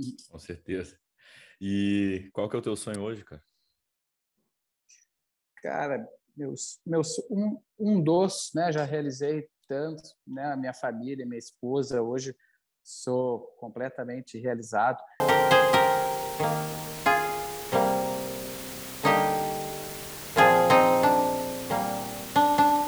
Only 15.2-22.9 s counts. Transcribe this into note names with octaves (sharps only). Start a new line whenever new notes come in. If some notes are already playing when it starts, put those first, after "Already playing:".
Already playing: D3 F3 G#3 C4 C5
G4 A#4
G#4 C5
G4 A#4
D#3 A#3
F4 G#4
C3 G3 A#3
D3 G3 A#3 D#4 G4
A#2 F3 C4 F4 G#4
C4 D#4
D4
A#2 G3 A#3
D4
D4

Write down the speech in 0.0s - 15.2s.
Com certeza. E qual que é o teu sonho hoje, cara? Cara, meus, meus um, um dos, né? Já realizei tanto, né? A minha família, minha esposa, hoje sou completamente realizado,